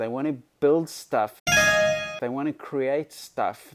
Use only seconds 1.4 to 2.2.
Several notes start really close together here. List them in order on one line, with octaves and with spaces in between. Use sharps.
F5 G#5 D#5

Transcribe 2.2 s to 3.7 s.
They want to create stuff.